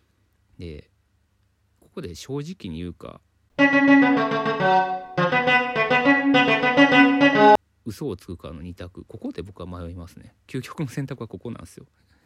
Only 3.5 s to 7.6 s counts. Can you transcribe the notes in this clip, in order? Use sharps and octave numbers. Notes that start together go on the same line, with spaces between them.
C#4
C#4
C#4
B3
A3
A3
A3
F#3
F3
B3
B3
A3
B3
C#4
B3
A3
B3
C#4
B3
C#4
G#3